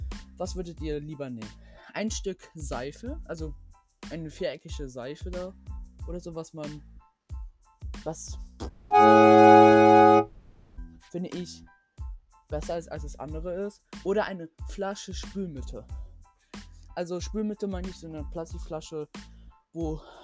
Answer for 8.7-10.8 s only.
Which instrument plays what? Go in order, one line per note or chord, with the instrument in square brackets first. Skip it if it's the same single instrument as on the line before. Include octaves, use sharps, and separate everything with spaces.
[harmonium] A2 G#4 F#5 G#5